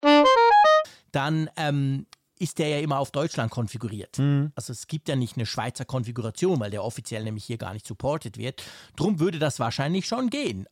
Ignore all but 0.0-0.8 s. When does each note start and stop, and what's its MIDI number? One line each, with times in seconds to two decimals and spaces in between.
0.06 0.19 62
0.25 0.32 72
0.37 0.49 70
0.51 0.63 80
0.64 0.77 75